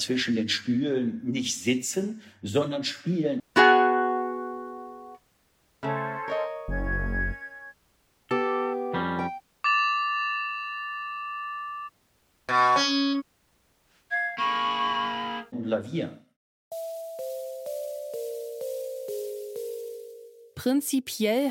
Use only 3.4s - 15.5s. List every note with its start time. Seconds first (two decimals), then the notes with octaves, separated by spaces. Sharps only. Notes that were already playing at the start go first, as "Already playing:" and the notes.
3.56 B3 F#4 G#4 F#5
5.83 C#3 A3 C#4 A4 C5
6.28 A#4 C#5 D#5
6.68 F#1 C#4 G#6
8.31 B3 G4 A4
8.94 F2 G3 C#4
9.19 G5
9.64 D6 A6 F7
12.49 B2
12.76 C#4
14.11 F5 G#6
14.38 A#3 G#4 B5 C#6